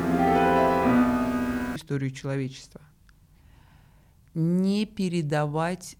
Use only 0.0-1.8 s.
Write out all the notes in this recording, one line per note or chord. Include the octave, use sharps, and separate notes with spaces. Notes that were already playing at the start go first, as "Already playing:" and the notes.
Already playing: E2 C3 F3 A4
F4
G4
A4
B4
C5
E5
E5
C2 B2 B3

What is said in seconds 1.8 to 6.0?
историю человечества, не передавать